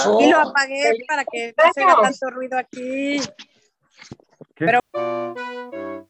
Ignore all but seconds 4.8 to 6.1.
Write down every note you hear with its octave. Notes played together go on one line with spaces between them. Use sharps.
B2 F4 D5
B3 B4
G2 E4 C#5